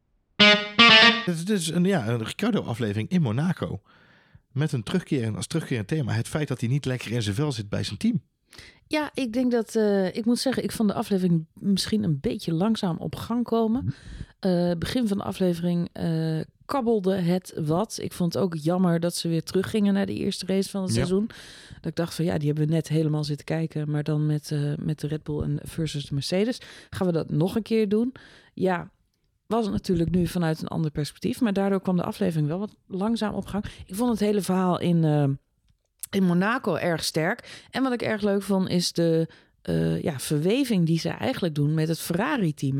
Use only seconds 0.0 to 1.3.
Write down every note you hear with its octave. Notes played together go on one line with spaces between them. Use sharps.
G#3
A#3
A3
A#3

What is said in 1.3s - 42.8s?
Dit, dit is een, ja, een Ricardo-aflevering in Monaco. Met een terugkerend, als terugkerend thema. Het feit dat hij niet lekker in zijn vel zit bij zijn team. Ja, ik denk dat eh, ik moet zeggen, ik vond de aflevering misschien een beetje langzaam op gang komen. Eh, begin van de aflevering eh, kabbelde het wat. Ik vond het ook jammer dat ze weer teruggingen naar de eerste race van het Ja. seizoen. Dat ik dacht van ja, die hebben we net helemaal zitten kijken, maar dan met, met de Red Bull en versus de Mercedes. Gaan we dat nog een keer doen? Ja. Was het natuurlijk nu vanuit een ander perspectief, maar daardoor kwam de aflevering wel wat langzaam op gang. Ik vond het hele verhaal in, eh, in Monaco erg sterk. En wat ik erg leuk vond is de eh, ja, verweving die ze eigenlijk doen met het Ferrari-team.